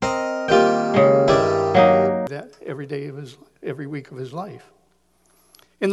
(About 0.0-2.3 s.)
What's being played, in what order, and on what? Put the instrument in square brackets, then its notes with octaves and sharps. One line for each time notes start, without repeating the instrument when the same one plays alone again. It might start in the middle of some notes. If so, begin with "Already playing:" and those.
[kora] C4 [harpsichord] A#4 D#5
[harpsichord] D#3 G3 A#3 [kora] F4 G5
[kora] C#3 G#3
[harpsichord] G2 D#3 G3 [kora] E4 D5
[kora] F#3 A#3 D#4